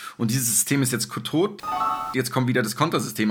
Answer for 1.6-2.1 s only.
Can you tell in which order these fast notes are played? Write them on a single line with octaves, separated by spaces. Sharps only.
D#6 A5 F#5 C#6 E6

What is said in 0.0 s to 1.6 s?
Und dieses System ist jetzt tot.